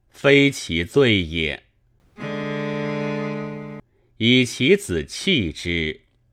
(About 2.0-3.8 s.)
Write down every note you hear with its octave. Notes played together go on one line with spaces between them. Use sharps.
D3 G#3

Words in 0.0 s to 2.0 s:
：“非其罪也，